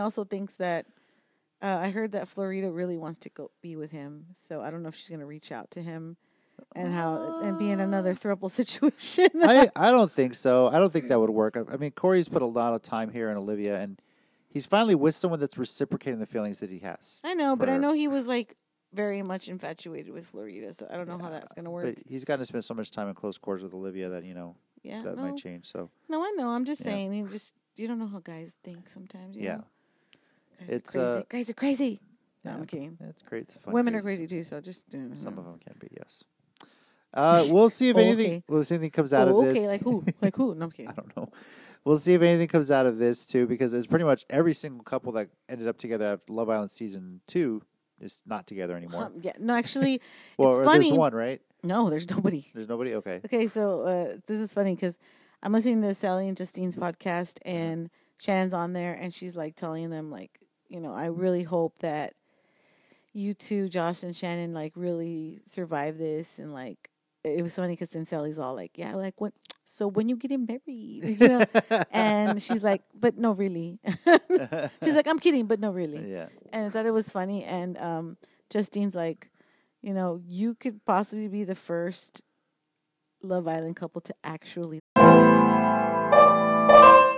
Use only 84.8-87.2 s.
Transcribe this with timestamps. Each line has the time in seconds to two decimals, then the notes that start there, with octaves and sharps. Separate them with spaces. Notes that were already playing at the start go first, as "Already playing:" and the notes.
84.96 A2 E3 G3 B3 C5
86.12 D5
86.69 D5
86.82 C5